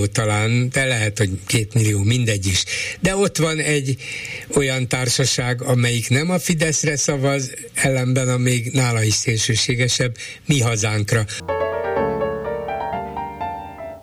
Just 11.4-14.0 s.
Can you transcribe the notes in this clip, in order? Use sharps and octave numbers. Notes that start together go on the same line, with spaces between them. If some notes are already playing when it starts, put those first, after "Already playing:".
Already playing: F2 E3 A#3
A4 C#5
C#5 E5
A#4 D5
G4 A#4
C#2 C#3 F3 A3 A4 C#5
A4 C#5
A#4 D5
E5 G5
G5 A#5
D2 D3 G3 A#3 F5 A5
G5 A#5
F5 A5
E5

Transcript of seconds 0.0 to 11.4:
talán, de lehet, hogy két millió, mindegy is. De ott van egy olyan társaság, amelyik nem a Fideszre szavaz, ellenben a még nála is szélsőségesebb mi hazánkra.